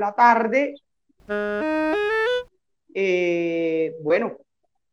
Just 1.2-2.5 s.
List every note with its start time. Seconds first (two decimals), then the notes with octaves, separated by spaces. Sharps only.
1.30 G#3
1.61 D#4
1.94 G#4
2.10 A4
2.27 B4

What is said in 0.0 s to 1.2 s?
la tarde,